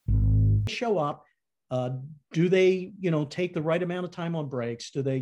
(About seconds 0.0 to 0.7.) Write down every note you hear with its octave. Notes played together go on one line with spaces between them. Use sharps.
G#1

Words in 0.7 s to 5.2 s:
show up? Uh, do they, you know, take the right amount of time on breaks? Do they